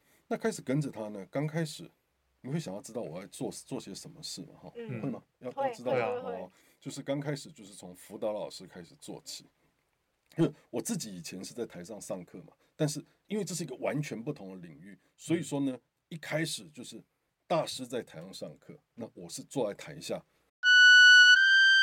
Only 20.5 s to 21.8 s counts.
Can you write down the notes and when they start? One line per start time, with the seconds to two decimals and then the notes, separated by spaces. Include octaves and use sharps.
20.66 F#6
21.36 G6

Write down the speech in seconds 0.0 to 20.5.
那开始跟着他呢，刚开始你会想要知道我要做做些什么事嘛？哈、嗯，会吗？要要知道哦，就是刚开始就是从辅导老师开始做起。因为我自己以前是在台上上课嘛，但是因为这是一个完全不同的领域，所以说呢，一开始就是大师在台上上课，那我是坐在台下，